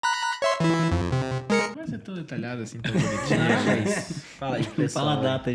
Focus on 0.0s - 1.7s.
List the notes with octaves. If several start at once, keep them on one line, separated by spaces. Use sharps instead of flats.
A#5 B5 F#6
C#5 E5 C6
E3 E4
F2
C3
G#3 A#4 C#7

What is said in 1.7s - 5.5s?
vai ser tão detalhado assim, tão Ah, bonitinha. mas fala aí, pessoal. Fala a data